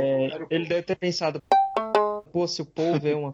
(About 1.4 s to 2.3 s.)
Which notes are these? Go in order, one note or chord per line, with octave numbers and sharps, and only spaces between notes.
G5
A3
G#3